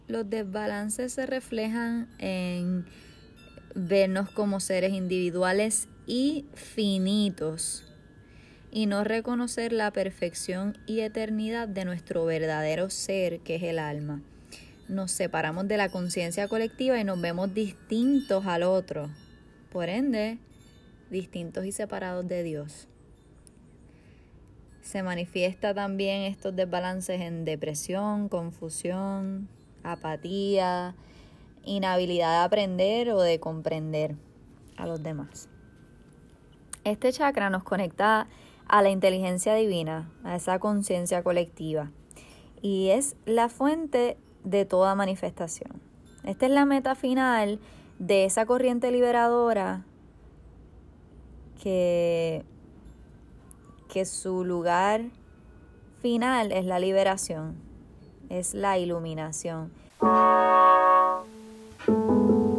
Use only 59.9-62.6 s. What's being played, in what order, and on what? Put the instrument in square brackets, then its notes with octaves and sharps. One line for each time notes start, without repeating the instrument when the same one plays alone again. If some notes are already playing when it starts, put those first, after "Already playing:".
[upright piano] A3 [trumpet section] D#4 F#4 C#5
[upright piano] A3
G#3 B3
A3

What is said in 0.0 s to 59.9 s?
desbalances se reflejan en vernos como seres individuales y finitos y no reconocer la perfección y eternidad de nuestro verdadero ser, que es el alma. Nos separamos de la conciencia colectiva y nos vemos distintos al otro, por ende, distintos y separados de Dios. Se manifiesta también estos desbalances en depresión, confusión, apatía, inhabilidad de aprender o de comprender a los demás. Este chakra nos conecta a la inteligencia divina, a esa conciencia colectiva. Y es la fuente de toda manifestación. Esta es la meta final de esa corriente liberadora que, que su lugar final es la liberación, es la iluminación.